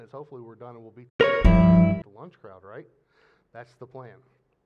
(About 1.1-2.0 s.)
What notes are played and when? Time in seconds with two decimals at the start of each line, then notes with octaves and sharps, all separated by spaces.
1.21 A#4 B4 C#5
1.45 G2 F3 E4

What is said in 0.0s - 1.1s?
is hopefully we're done and we'll beat